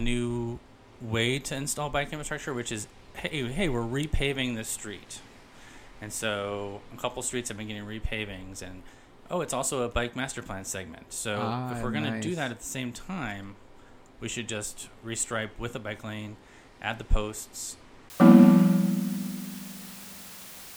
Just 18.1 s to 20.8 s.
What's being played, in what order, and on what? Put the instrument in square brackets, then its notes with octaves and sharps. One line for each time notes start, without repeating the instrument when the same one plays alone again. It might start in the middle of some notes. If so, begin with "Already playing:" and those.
[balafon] F3 G3 A#3 B3 D4 E4